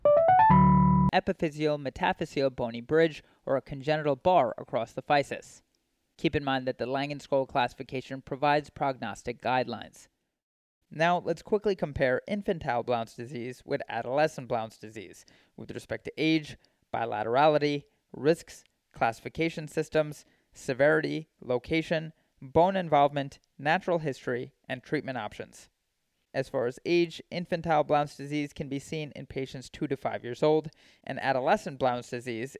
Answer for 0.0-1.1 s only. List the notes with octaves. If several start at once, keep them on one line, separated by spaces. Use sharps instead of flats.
D5
E5
F#5
A5
D2 D3 F#3 B5